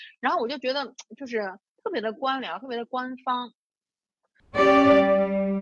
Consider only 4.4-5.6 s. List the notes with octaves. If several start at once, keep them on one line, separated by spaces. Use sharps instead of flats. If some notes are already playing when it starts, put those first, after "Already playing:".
C#4 G4 D5
G3